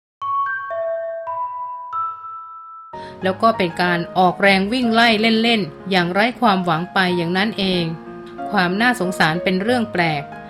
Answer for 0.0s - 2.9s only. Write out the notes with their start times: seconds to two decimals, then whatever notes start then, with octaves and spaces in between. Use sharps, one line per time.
0.22 C#6
0.46 G6
0.70 E5
1.27 B5
1.93 E6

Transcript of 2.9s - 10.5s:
แล้วก็เป็นการออกแรงวิ่งไล่เล่นๆ อย่างไร้ความหวังไปอย่างนั้นเองความน่าสงสารเป็นเรื่องแปลก